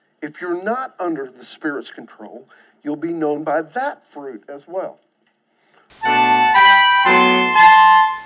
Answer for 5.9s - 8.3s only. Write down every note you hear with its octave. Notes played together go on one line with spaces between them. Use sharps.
B2 A3 D4 F#5 A5
G5 B5
A2 F#3 B3 A5 C6
A5 C6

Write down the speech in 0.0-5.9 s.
if you're not under the Spirit's control, you'll be known by that fruit as well.